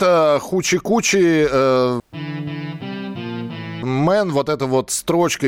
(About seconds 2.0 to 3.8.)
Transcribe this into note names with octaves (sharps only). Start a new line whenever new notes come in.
D3 E3
E3
C3 G3
A#2 F3
A2 E3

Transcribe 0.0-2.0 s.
э, Хучи-Кучи э,